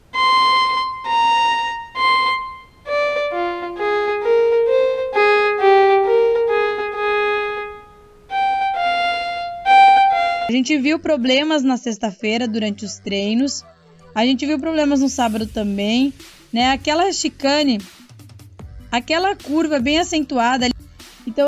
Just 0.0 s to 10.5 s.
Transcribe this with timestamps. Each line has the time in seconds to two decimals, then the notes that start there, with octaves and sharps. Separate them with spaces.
0.16 C6
1.06 A#5
1.97 C6
2.88 D5
3.33 F4
3.78 G#4
4.23 A#4
4.68 C5
5.14 G#4
5.60 G4
6.05 A#4
6.49 G#4
6.95 G#4
8.31 G5
8.76 F5
9.67 G5
10.12 F5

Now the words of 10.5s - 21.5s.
gente viu problemas na sexta-feira durante os treinos. A gente viu problemas no sábado também, né? Aquela chicane, aquela curva bem acentuada então,